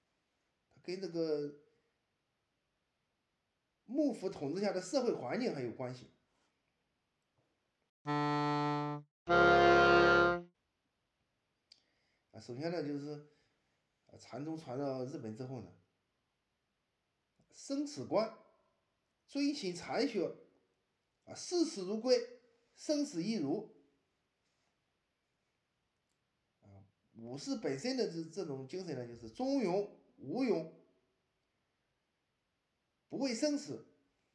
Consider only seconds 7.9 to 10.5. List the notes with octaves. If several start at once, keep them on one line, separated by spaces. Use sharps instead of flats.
D3
C#2 F3 F4